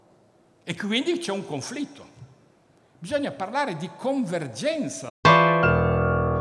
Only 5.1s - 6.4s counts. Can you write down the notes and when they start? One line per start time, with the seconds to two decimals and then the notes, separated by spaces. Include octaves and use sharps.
5.25 E3 F4 C5 D5 A5 B5 C#6
5.63 E1 F6 E7